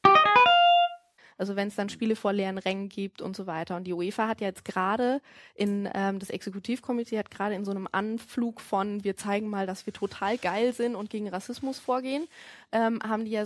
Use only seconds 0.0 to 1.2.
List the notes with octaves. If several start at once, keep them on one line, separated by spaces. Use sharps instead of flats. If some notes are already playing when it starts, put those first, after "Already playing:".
G4
D#5
G#4
B4
F5